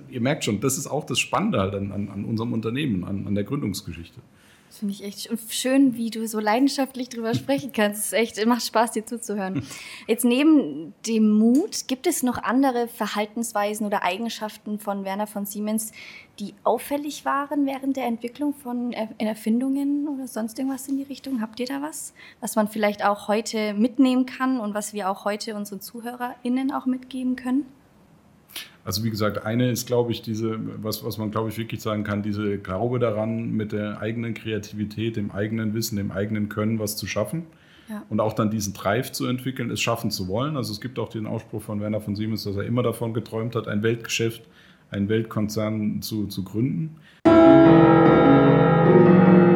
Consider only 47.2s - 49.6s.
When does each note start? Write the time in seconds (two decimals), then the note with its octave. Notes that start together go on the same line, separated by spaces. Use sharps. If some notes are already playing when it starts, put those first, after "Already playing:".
47.25 D2 E4
47.45 C#3
47.65 E1
47.85 E1
48.05 D2
48.25 C#3
48.45 E1
48.65 E1
48.85 A#2 F#3
49.06 B1
49.26 B1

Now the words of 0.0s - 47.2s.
Ihr merkt schon, das ist auch das Spannende halt an, an, an unserem Unternehmen, an, an der Gründungsgeschichte. Das finde ich echt schön, wie du so leidenschaftlich drüber sprechen kannst. Es ist echt, macht Spaß, dir zuzuhören. Jetzt neben dem Mut, gibt es noch andere Verhaltensweisen oder Eigenschaften von Werner von Siemens, die auffällig waren während der Entwicklung von Erfindungen oder sonst irgendwas in die Richtung? Habt ihr da was, was man vielleicht auch heute mitnehmen kann und was wir auch heute unseren ZuhörerInnen auch mitgeben können? Also wie gesagt, eine ist, glaube ich, diese, was, was man, glaube ich, wirklich sagen kann, diese Glaube daran, mit der eigenen Kreativität, dem eigenen Wissen, dem eigenen Können was zu schaffen. Ja. Und auch dann diesen Drive zu entwickeln, es schaffen zu wollen. Also es gibt auch den Ausspruch von Werner von Siemens, dass er immer davon geträumt hat, ein Weltgeschäft, einen Weltkonzern zu, zu gründen.